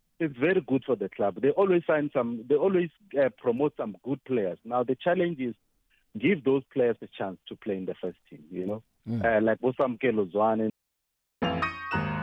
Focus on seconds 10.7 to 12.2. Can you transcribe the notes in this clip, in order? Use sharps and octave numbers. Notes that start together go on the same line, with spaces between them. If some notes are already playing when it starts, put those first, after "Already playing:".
A1 F2 E3 F5 F7
C#6 D#6 G6 A#6 C#7 D#7
G#1 D#2 A#5 F#6 E7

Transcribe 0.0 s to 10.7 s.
It's very good for the club. They always sign some. They always uh, promote some good players. Now the challenge is give those players a chance to play in the first team. You know, Mm. uh, like Osam Kelozwane.